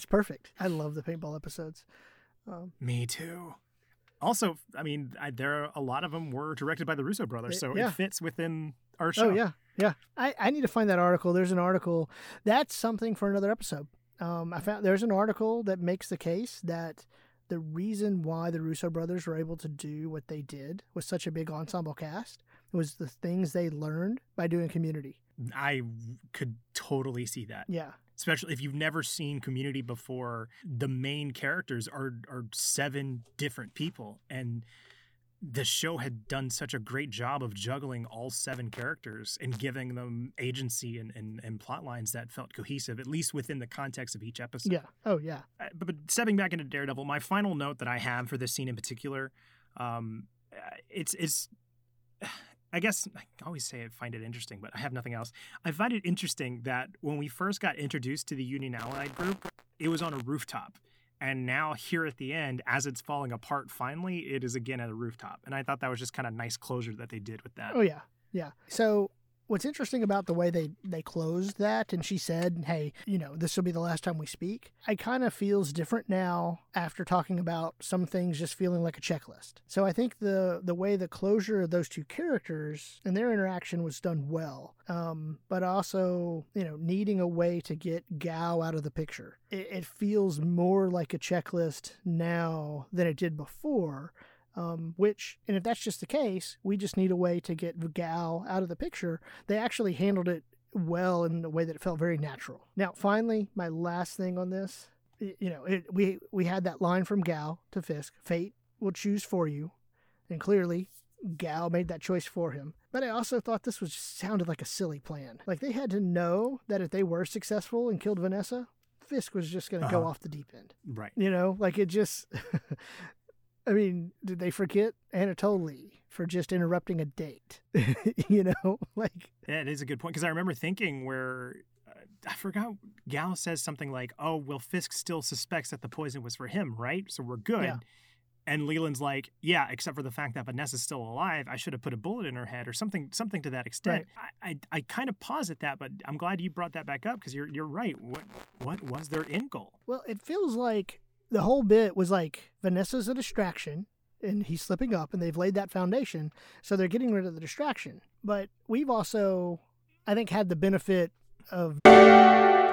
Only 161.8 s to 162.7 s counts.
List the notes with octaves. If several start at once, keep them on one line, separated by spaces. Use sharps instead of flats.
A3 F#4 G4 D5 F5 C#7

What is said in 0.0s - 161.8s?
perfect. I love the paintball episodes. Um, Me too. Also, I mean, I, there are a lot of them were directed by the Russo brothers, so Yeah. it fits within our show. Oh yeah, yeah. I, I need to find that article. There's an article that's something for another episode. Um, I found there's an article that makes the case that the reason why the Russo brothers were able to do what they did with such a big ensemble cast was the things they learned by doing Community. I could totally see that. Yeah, especially if you've never seen community before the main characters are are seven different people and the show had done such a great job of juggling all seven characters and giving them agency and, and, and plot lines that felt cohesive at least within the context of each episode yeah. Oh yeah. Uh, but, but stepping back into daredevil my final note that i have for this scene in particular um, uh, it's it's I guess I always say I find it interesting, but I have nothing else. I find it interesting that when we first got introduced to the Union Allied group, it was on a rooftop. And now here at the end, as it's falling apart finally, it is again at a rooftop. And I thought that was just kind of nice closure that they did with that. Oh yeah, yeah. So what's interesting about the way they they closed that, and she said, "Hey, you know, this will be the last time we speak." I kind of feels different now after talking about some things just feeling like a checklist. So I think the the way the closure of those two characters and their interaction was done well, um, but also you know needing a way to get Gao out of the picture. It, it feels more like a checklist now than it did before. Um, which, and if that's just the case, we just need a way to get Gao out of the picture. They actually handled it well in a way that it felt very natural. Now, finally, my last thing on this, you know, it, we we had that line from Gao to Fisk: "Fate will choose for you," and clearly, Gao made that choice for him. But I also thought this was sounded like a silly plan. Like they had to know that if they were successful and killed Vanessa, Fisk was just going to go Uh-huh. off the deep end. Right. You know, like it just. I mean, did they forget Anatoly for just interrupting a date? you know, like Yeah, it is a good point because I remember thinking where uh, I forgot Gao says something like, "Oh, well, Fisk still suspects that the poison was for him, right? So we're good." Yeah. And Leland's like, "Yeah, except for the fact that Vanessa's still alive. I should have put a bullet in her head or something, something to that extent." I, I, I kind of pause at that, but I'm glad you brought that back up because you're you're right. What what was their end goal? Well, it feels like the whole bit was like Vanessa's a distraction and he's slipping up and they've laid that foundation. So they're getting rid of the distraction. But we've also, I think, had the benefit of